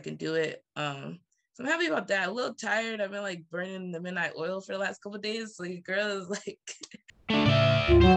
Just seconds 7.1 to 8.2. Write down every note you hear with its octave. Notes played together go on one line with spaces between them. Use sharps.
A3 D4
A2 C#3 D5 E5
D2 G#2 F4
F#3 C5